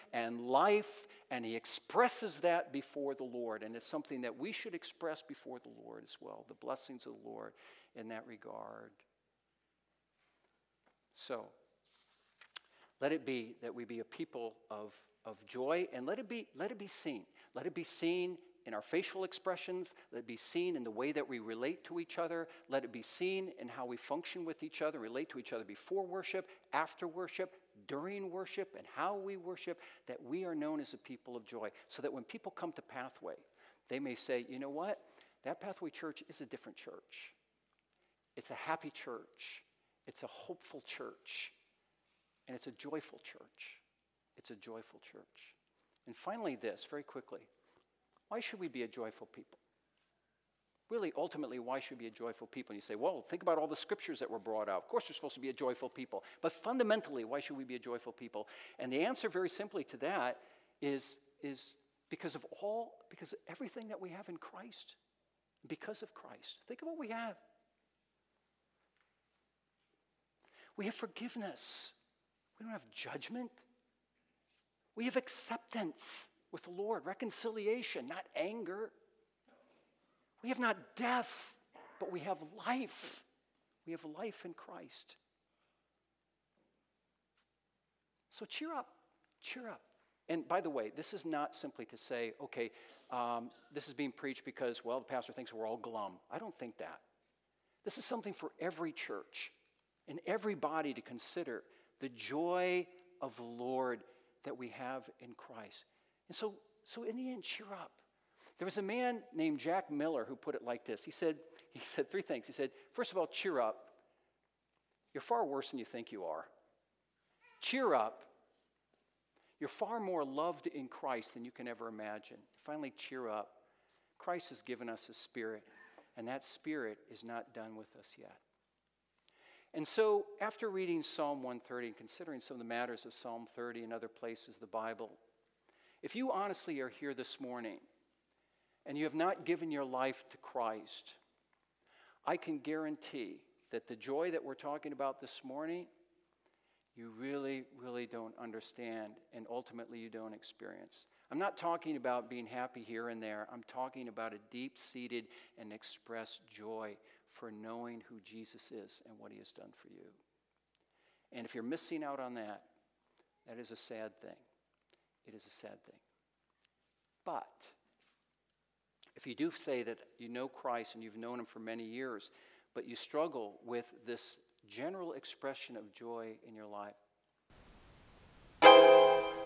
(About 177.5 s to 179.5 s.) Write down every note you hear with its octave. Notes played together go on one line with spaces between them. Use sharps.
E3 G#4 C5 G5